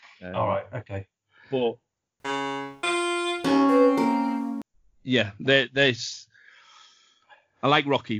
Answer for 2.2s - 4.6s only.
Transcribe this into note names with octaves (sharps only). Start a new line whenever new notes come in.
C#3
F4
D#2 C#4
C4 B4
A#3 A#4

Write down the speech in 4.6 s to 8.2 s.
yeah, there, there's. I like Rocky.